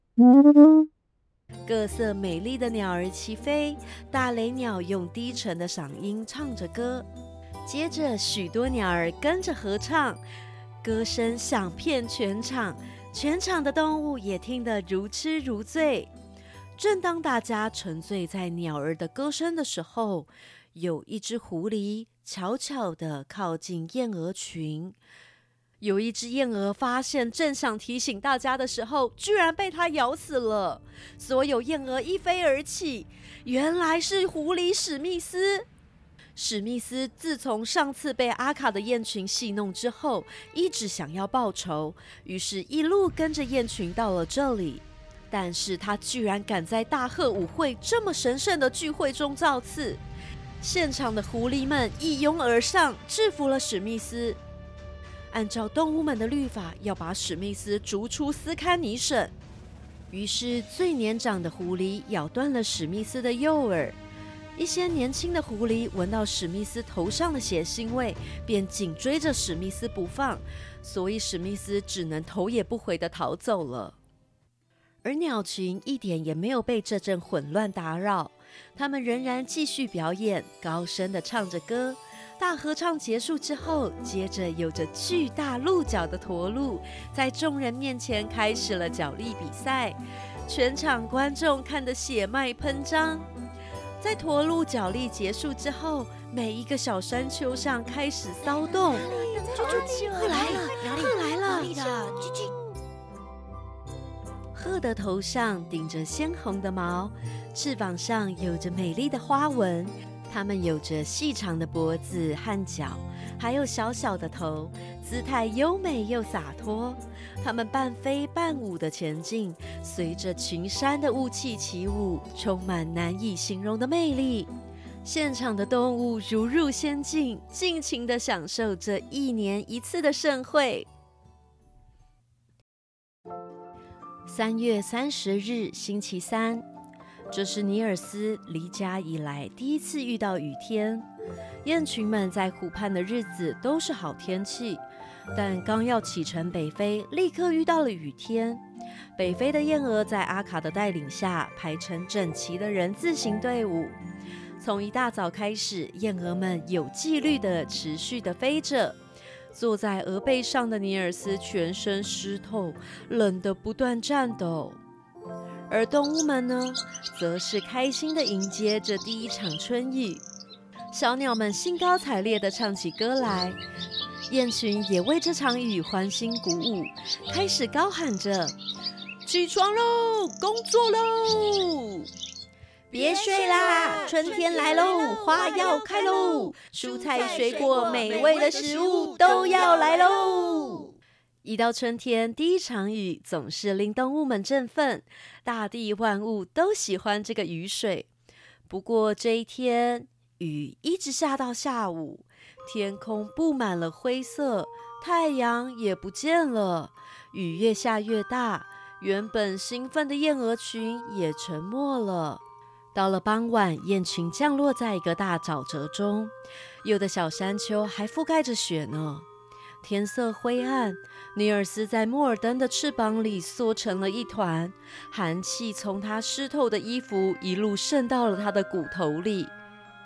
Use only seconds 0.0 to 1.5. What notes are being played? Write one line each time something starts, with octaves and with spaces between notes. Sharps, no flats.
A#3
B3
C#4
D4
D4
D#4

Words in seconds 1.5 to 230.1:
各色美丽的鸟儿齐飞，大雷鸟用低沉的嗓音唱着歌。接着，许多鸟儿跟着合唱，歌声响遍全场，全场的动物也听得如痴如醉。正当大家沉醉在鸟儿的歌声的时候，有一只狐狸悄悄地靠近燕鹅群。有一只燕鹅发现，正想提醒大家的时候，居然被它咬死了。所有燕鹅一飞而起，原来是狐狸史密斯。史密斯自从上次被阿卡的雁群戏弄之后，一直想要报仇，于是一路跟着雁群到了这里。但是他居然敢在大贺舞会这么神圣的聚会中造次，现场的狐狸们一拥而上，制服了史密斯。按照动物们的律法，要把史密斯逐出斯堪尼省。于是最年长的狐狸咬断了史密斯的右耳。一些年轻的狐狸闻到史密斯头上的血腥味，便紧追着史密斯不放，所以史密斯只能头也不回地逃走了。而鸟群一点也没有被这阵混乱打扰，他们仍然继续表演，高声地唱着歌。大合唱结束之后，接着有着巨大鹿角的驼鹿在众人面前开始了角力比赛，全场观众看得血脉喷张。在驼鹿角力结束之后，每一个小山丘上开始骚动。鹤来了，鹤来了！鹤的头上顶着鲜红的毛，翅膀上有着美丽的花纹。它们有着细长的脖子和脚，还有小小的头，姿态优美又洒脱。它们半飞半舞的前进，随着群山的雾气起舞，充满难以形容的魅力。现场的动物如入仙境，尽情的享受这一年一次的盛会。三月三十日，星期三。这是尼尔斯离家以来第一次遇到雨天。雁群们在湖畔的日子都是好天气，但刚要启程北飞，立刻遇到了雨天。北飞的燕鹅在阿卡的带领下排成整齐的人字形队伍。从一大早开始，燕鹅们有纪律地持续地飞着。坐在鹅背上的尼尔斯全身湿透，冷得不断颤抖。而动物们呢，则是开心地迎接这第一场春雨。小鸟们兴高采烈地唱起歌来，雁群也为这场雨欢欣鼓舞，开始高喊着：“起床喽，工作喽！别睡啦，春天来喽，花要开喽，蔬菜水果美味的食物都要来喽！”一到春天，第一场雨总是令动物们振奋，大地万物都喜欢这个雨水。不过这一天，雨一直下到下午，天空布满了灰色，太阳也不见了。雨越下越大，原本兴奋的燕鹅群也沉默了。到了傍晚，雁群降落在一个大沼泽中，有的小山丘还覆盖着雪呢。天色灰暗，尼尔斯在莫尔登的翅膀里缩成了一团，寒气从他湿透的衣服一路渗到了他的骨头里。